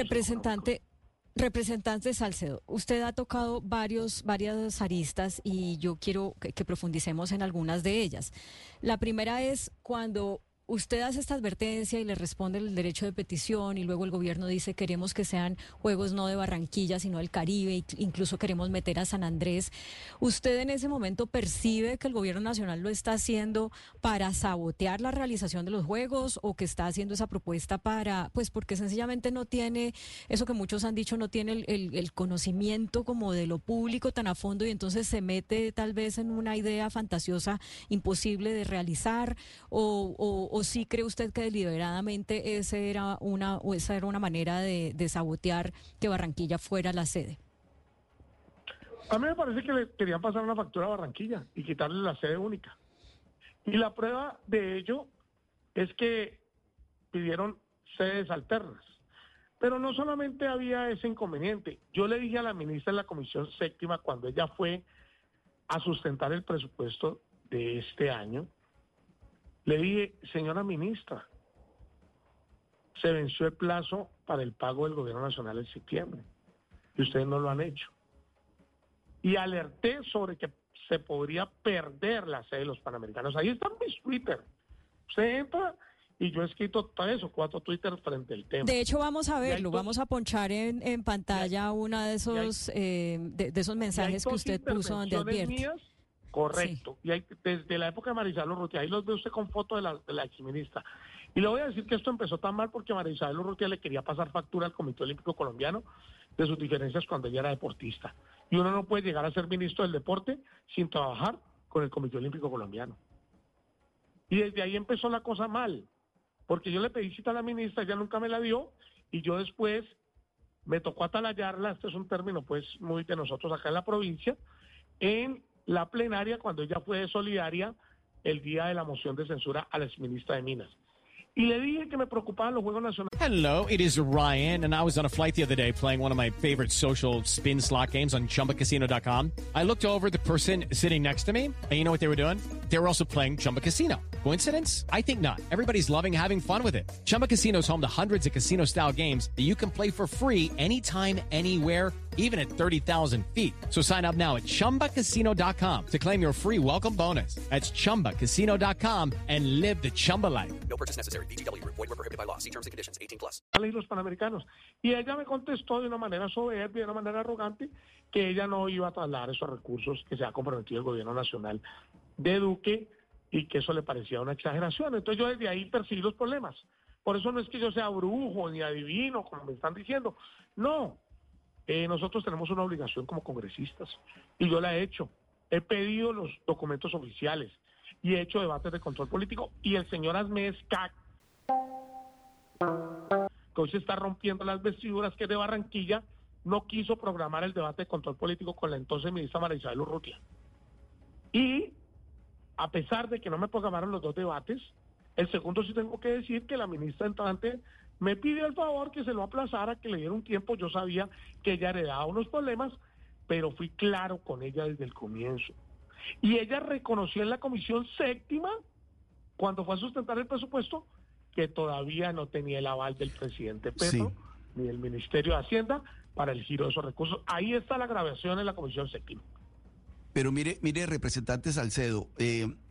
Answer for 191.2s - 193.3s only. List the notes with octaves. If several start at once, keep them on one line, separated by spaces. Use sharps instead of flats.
C4
F3
E3
G3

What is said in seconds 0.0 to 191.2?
Representante. Representante Salcedo, usted ha tocado varios, varias aristas y yo quiero que profundicemos en algunas de ellas. La primera es cuando usted hace esta advertencia y le responde el derecho de petición y luego el gobierno dice queremos que sean juegos no de Barranquilla sino del Caribe, incluso queremos meter a San Andrés. ¿Usted en ese momento percibe que el gobierno nacional lo está haciendo para sabotear la realización de los juegos o que está haciendo esa propuesta para, pues porque sencillamente no tiene, eso que muchos han dicho, no tiene el, conocimiento como de lo público tan a fondo y entonces se mete tal vez en una idea fantasiosa imposible de realizar o o sí cree usted que deliberadamente ese era una, o esa era una manera de, de sabotear que Barranquilla fuera la sede? A mí me parece que le querían pasar una factura a Barranquilla y quitarle la sede única. Y la prueba de ello es que pidieron sedes alternas. Pero no solamente había ese inconveniente. Yo le dije a la ministra de la Comisión Séptima cuando ella fue a sustentar el presupuesto de este año, le dije, señora ministra, se venció el plazo para el pago del gobierno nacional en septiembre y ustedes no lo han hecho. Y alerté sobre que se podría perder la sede de los Panamericanos. Ahí está mis Twitter. Usted entra y yo he escrito tres o cuatro Twitter frente al tema. De hecho, vamos a verlo, vamos a ponchar en, en pantalla una de esos, eh, de, esos mensajes que usted puso donde advierte. Mías, correcto. Y hay, desde la época de Marisabel Urrutia, ahí los ve usted con foto de la, de la exministra. Y le voy a decir que esto empezó tan mal porque Marisabel Urrutia le quería pasar factura al Comité Olímpico Colombiano de sus diferencias cuando ella era deportista. Y uno no puede llegar a ser ministro del deporte sin trabajar con el Comité Olímpico Colombiano. Y desde ahí empezó la cosa mal, porque yo le pedí cita a la ministra, ella nunca me la dio, y yo después me tocó atalayarla, este es un término pues muy de nosotros acá en la provincia, en la plenaria cuando ella fue solidaria el día de la moción de censura a la exministra de Minas. Y le dije que me preocupaban los Juegos Nacionales. Hello, it is Ryan, and I was on a flight the other day playing one of my favorite social spin slot games on ChumbaCasino.com. I looked over the person sitting next to me, and you know what they were doing? They were also playing Chumba Casino. Coincidence? I think not. Everybody's loving having fun with it. Chumba Casino is home to hundreds of casino-style games that you can play for free anytime, anywhere even at 30,000 feet. So sign up now at ChumbaCasino.com to claim your free welcome bonus. That's ChumbaCasino.com and live the Chumba life. No purchase necessary. BGW. Void were prohibited by law. See terms and conditions. 18 plus. Los Panamericanos. Y ella me contestó de una manera soberbia, de una manera arrogante, que ella no iba a trasladar esos recursos que se ha comprometido el gobierno nacional de Duque y que eso le parecía una exageración. Entonces yo desde ahí percibí los problemas. Por eso no es que yo sea brujo ni adivino, como me están diciendo. No, eh, nosotros tenemos una obligación como congresistas y yo la he hecho. He pedido los documentos oficiales y he hecho debates de control político y el señor Asmez CAC,